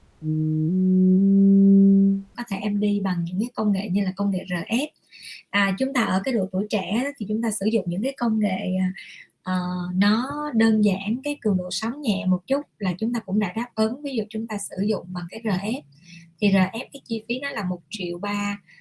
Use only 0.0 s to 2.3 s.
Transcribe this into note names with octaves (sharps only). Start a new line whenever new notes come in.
D#3
F#3
G3